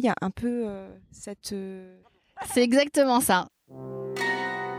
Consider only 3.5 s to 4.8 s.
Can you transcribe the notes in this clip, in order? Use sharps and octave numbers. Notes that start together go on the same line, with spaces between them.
C2 F2 C3
B3 F#4 A#5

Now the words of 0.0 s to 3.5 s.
Il y a un peu euh, cette. Euh, c'est exactement ça.